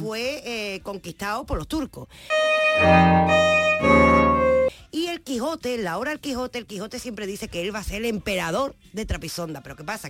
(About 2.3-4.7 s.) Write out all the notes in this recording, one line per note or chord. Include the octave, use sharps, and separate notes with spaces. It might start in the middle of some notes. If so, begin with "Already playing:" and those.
Already playing: D#5
F2 D#3 G3
D#5
D#2 C#3 F3 C#5
C5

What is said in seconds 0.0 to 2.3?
eh, fue eh, conquistado por los turcos.